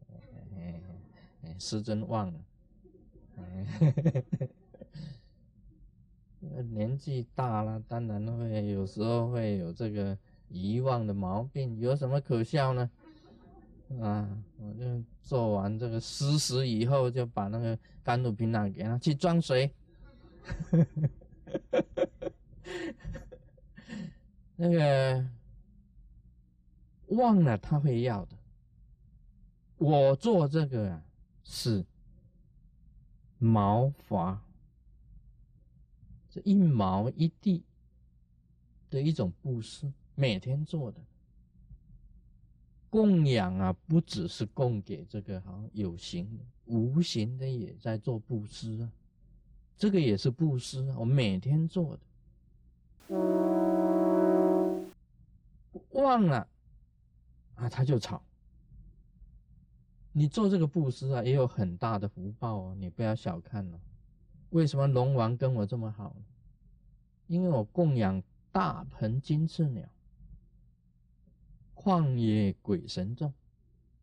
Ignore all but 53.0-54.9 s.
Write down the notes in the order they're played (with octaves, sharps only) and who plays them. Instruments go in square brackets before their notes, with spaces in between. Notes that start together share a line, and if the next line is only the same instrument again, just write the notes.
[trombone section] F#3 D#4 E4 F#4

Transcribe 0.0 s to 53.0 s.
哎哎，师尊忘了，年纪大了，当然会有时候会有这个遗忘的毛病，有什么可笑呢？啊，我就做完这个施食以后，就把那个甘露瓶拿给他去装水。那个忘了他会要的。我做这个啊，是毛发，这一毛一地的一种布施，每天做的。供养啊，不只是供给这个哈有形，无形的也在做布施啊。这个也是布施啊，我每天做的。